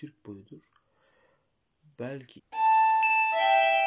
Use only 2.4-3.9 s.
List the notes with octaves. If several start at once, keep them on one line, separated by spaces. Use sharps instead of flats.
A5
E7
E5 G5